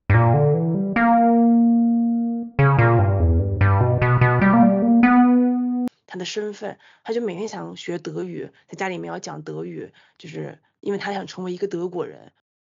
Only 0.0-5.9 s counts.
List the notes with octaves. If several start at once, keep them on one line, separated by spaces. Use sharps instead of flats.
G2
A#2
D3
E3
G3
A#3
C#3
A#2
G2
E2
G2
G2
B2
B2
B2
G3
A#3
G3
A#3
B3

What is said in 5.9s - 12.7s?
他的身份，他就每天想学德语，在家里面要讲德语，就是因为他想成为一个德国人。